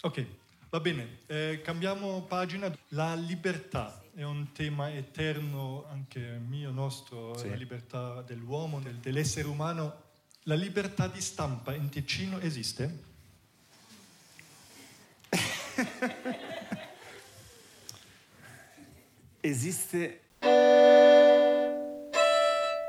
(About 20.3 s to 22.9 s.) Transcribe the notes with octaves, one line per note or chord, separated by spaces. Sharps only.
B3 D4
D5 E5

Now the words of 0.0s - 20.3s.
Ok, va bene, eh, cambiamo pagina. La libertà è un tema eterno, anche mio, nostro, sì. la libertà dell'uomo, del, dell'essere umano. La libertà di stampa in Ticino esiste? Esiste